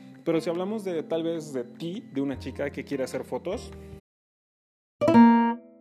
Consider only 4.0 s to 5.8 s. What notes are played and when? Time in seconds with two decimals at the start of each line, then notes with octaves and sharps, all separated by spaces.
5.01 D5
5.08 E4
5.14 A#3